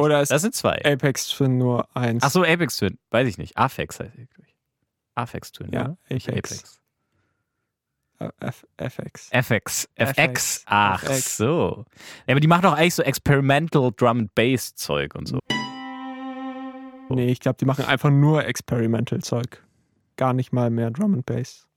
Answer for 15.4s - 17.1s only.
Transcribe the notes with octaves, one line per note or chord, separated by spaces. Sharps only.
C4 B5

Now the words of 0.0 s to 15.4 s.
Oder ist- das sind zwei. Apex Twin nur eins. Ach so, Apex Twin. Weiß ich nicht. Aphex heißt ich. glaub ich. Aphex Twin, Ja, oder? Nicht Apex. Äh, F FX. FX. FX. Ach FX. so. Ja, aber die machen doch eigentlich so Experimental Drum and Bass Zeug und so.